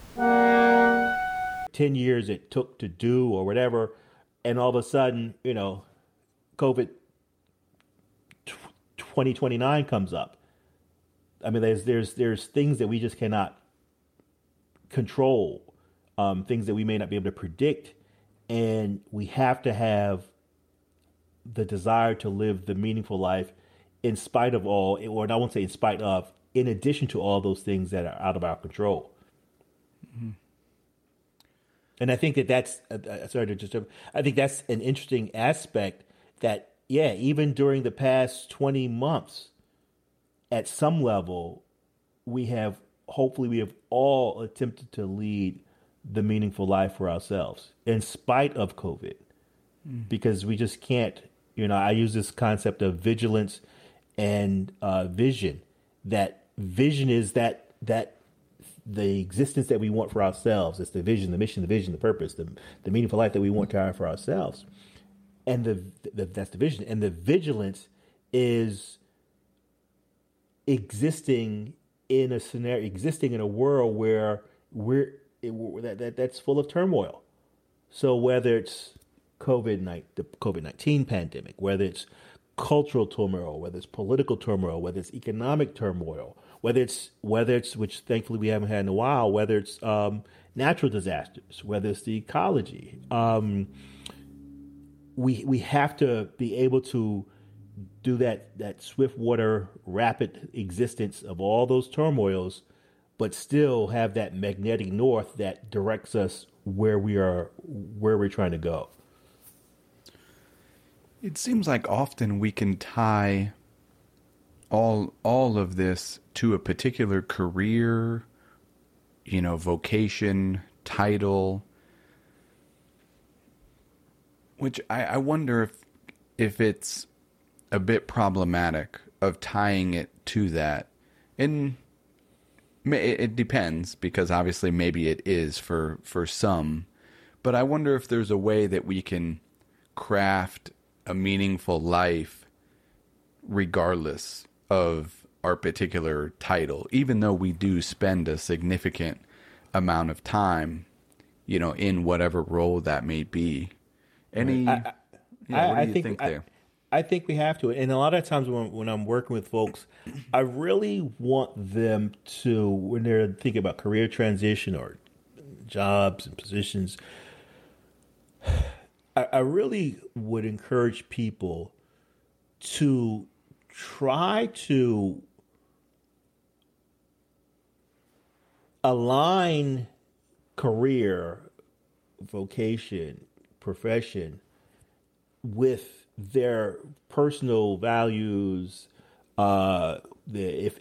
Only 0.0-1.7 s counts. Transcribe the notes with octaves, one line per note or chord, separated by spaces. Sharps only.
F2 G3 A#3 F#5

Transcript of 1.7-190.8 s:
10 years it took to do or whatever. And all of a sudden, you know, COVID 2029 comes up. I mean, there's, there's, there's things that we just cannot control, um, things that we may not be able to predict. And we have to have the desire to live the meaningful life in spite of all, or I won't say in spite of, in addition to all those things that are out of our control. Mm-hmm. And I think that that's uh, uh sorry to just I think that's an interesting aspect that yeah, even during the past twenty months, at some level, we have hopefully we have all attempted to lead the meaningful life for ourselves in spite of COVID, mm. because we just can't you know, I use this concept of vigilance and uh, vision. That vision is that that the existence that we want for ourselves. It's the vision, the mission, the vision, the purpose, the the meaningful life that we want to have for ourselves. And the, the that's the vision. And the vigilance is existing in a scenario, existing in a world where we're it, that, that that's full of turmoil. So whether it's COVID the COVID nineteen pandemic, whether it's cultural turmoil, whether it's political turmoil, whether it's economic turmoil, whether it's whether it's which thankfully we haven't had in a while, whether it's um, natural disasters, whether it's the ecology. Um, we we have to be able to do that that swift water rapid existence of all those turmoils, but still have that magnetic north that directs us where we are where we're trying to go. It seems like often we can tie all all of this to a particular career, you know, vocation, title, which I, I wonder if if it's a bit problematic of tying it to that. And it depends because obviously maybe it is for for some, but I wonder if there's a way that we can craft a meaningful life regardless of our particular title, even though we do spend a significant amount of time, you know, in whatever role that may be. Any, I, I, do you think, think there? I, I think we have to, and a lot of times when, when I'm working with folks, I really want them to, when they're thinking about career transition or jobs and positions, I, I really would encourage people to try to align career, vocation, profession with their personal values. Uh, if